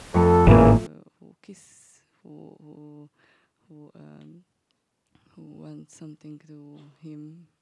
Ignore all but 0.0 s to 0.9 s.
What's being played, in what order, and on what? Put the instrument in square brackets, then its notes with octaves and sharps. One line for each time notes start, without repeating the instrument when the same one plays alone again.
[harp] F2 A3 C#7 [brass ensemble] A4
[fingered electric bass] G#1 A2 A#3 [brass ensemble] C#3 E3 A#4 [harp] E5